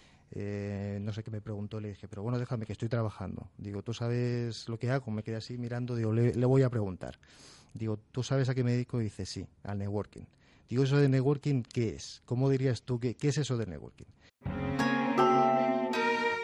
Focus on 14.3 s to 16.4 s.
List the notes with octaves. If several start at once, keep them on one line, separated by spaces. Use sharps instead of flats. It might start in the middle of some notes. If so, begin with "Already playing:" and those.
F#1 D2 C#3 C4
A#3 B3 A#4 C#5 G#5
F#4 E5 G5 A5
C4
D#4 A#4 B4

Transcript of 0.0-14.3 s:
eh, no sé qué me preguntó, le dije, pero bueno, déjame que estoy trabajando. Digo, ¿tú sabes lo que hago? Me quedé así mirando, digo, le, le voy a preguntar. Digo, ¿tú sabes a qué me dedico? Y dice, sí, al networking. Digo, ¿eso de networking qué es? ¿Cómo dirías tú que qué es eso de networking?